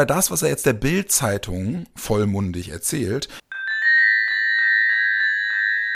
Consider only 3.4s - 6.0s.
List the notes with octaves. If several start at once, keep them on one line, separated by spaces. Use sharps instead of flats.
G6
A6
A#6
B6
A6
G6
G#6
A6
G6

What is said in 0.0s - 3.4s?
er das, was er jetzt der Bild-Zeitung vollmundig erzählt,